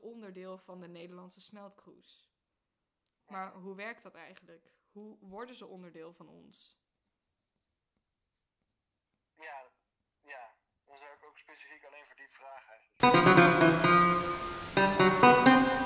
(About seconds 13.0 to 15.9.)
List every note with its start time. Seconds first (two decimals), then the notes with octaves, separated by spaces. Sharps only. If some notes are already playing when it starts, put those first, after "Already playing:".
13.03 B3
13.14 F3
13.26 F#3
13.37 F3
13.61 E3
13.84 F3
14.77 G3
14.99 F#3
15.23 B3
15.46 C4